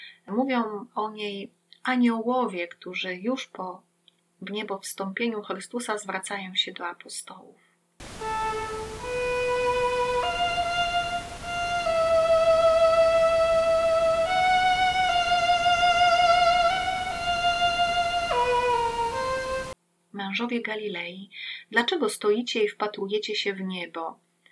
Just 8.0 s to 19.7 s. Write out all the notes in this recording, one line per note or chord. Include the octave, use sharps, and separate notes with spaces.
A4
B4
F5
F5
F5
E5
F#5
F5
F#5
F5
B4
A#4
C5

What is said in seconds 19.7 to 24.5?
Mężowie Galilei, dlaczego stoicie i wpatrujecie się w niebo?